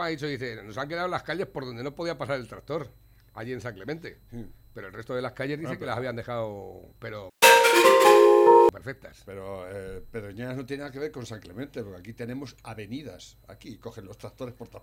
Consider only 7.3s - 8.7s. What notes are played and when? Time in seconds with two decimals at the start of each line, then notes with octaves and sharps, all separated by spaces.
7.43 A#4 C5 A#5
7.64 A#4
7.74 F4
7.84 G4 C5 C6
7.99 G4
8.04 F4 G#4 G#5
8.46 A#4 A#5